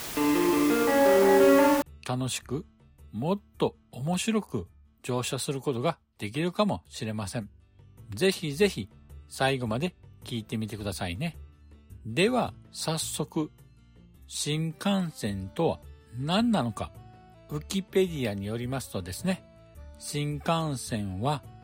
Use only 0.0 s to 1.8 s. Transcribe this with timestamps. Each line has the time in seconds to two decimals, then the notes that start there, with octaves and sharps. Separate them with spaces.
0.17 D3
0.35 F3
0.53 D3
0.70 A#3
0.87 C#4
1.05 G3
1.22 C#4
1.40 C#4
1.58 D4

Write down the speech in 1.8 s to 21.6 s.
楽しく、もっと面白く乗車することができるかもしれません。ぜひぜひ最後まで聞いてみてくださいね。では、早速、新幹線とは何なのか、ウキペディアによりますとですね、新幹線は